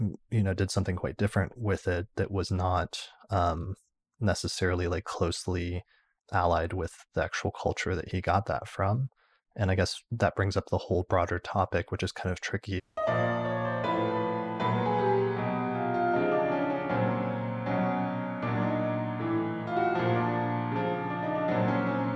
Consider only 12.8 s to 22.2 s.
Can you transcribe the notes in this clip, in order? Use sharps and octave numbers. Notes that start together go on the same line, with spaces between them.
D#5
A#2 F3 D5
C#5
C5
A2 F3 B4
A#2 F#3 B4
G#4
G4
B2 F#3
F4
F4
C#3 F3 D#4
D4
C#4
C#4
A#2 F#3 C4
B2 F#3 C#4
A#2 F#3 D4
D#4
A2 E3
F4
F#4
A#2 F3
D4
C#3 F3
D4
D#4
D4
A#2 F#3 C4
C#4
C4